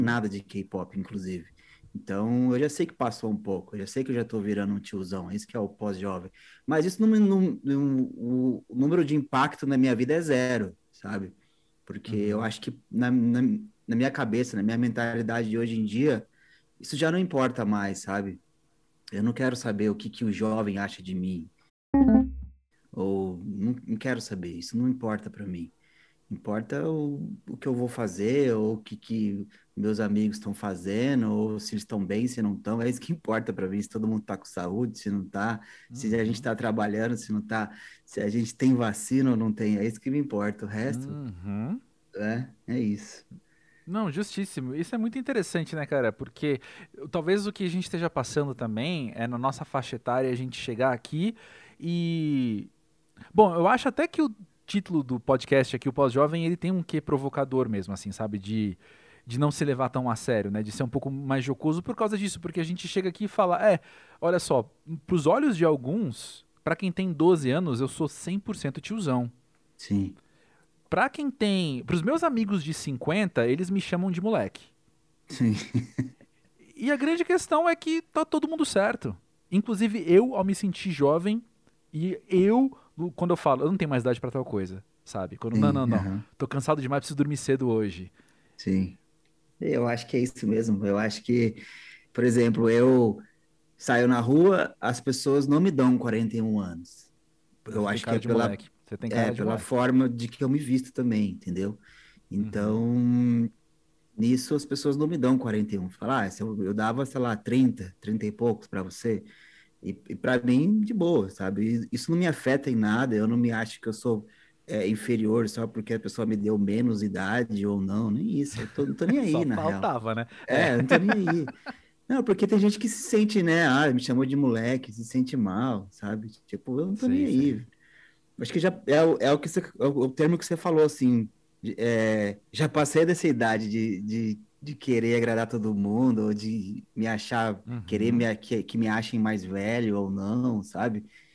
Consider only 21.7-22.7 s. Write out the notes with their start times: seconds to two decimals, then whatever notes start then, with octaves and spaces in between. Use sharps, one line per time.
21.94 C2 C#4
22.01 C4
22.08 A3
22.12 C2 C4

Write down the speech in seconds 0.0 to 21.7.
nada de K-pop, inclusive. Então, eu já sei que passou um pouco, eu já sei que eu já estou virando um tiozão, isso que é o pós-jovem. Mas isso, no, no, no, o número de impacto na minha vida é zero, sabe? Porque uhum. eu acho que na, na, na, minha cabeça, na minha mentalidade de hoje em dia, isso já não importa mais, sabe? Eu não quero saber o que, que o jovem acha de mim,